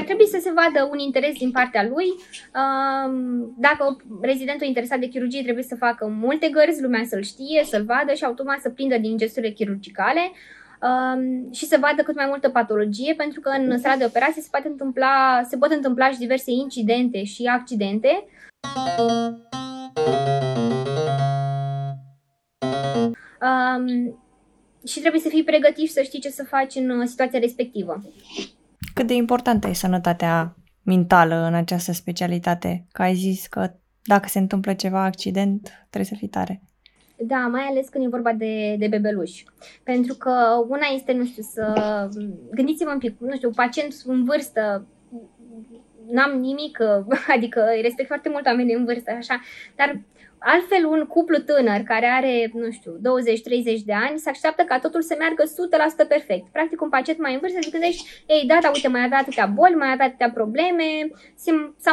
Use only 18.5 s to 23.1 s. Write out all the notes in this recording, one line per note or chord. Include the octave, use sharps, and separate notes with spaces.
C#4
C4
F3
A#3
A#3
C4
D#3
C3
C#3
C#3
C3
A#2
C3
C#3
D#3
C#3
C#3
C3
C#3
C#3
A#2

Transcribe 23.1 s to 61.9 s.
um, și trebuie să fii pregătit și să știi ce să faci în uh, situația respectivă. Cât de importantă e sănătatea mentală în această specialitate? Că ai zis că dacă se întâmplă ceva accident, trebuie să fii tare. Da, mai ales când e vorba de, de bebeluși. Pentru că una este, nu știu, să... Gândiți-vă un pic, nu știu, pacient în vârstă, n-am nimic, adică respect foarte mult oamenii în vârstă, așa, dar Altfel, un cuplu tânăr care are, nu știu, 20-30 de ani, se așteaptă ca totul să meargă 100% perfect. Practic, un pacient mai în vârstă, zic, gândești, ei, da, da, uite, mai avea atâtea boli, mai avea atâtea probleme, s-a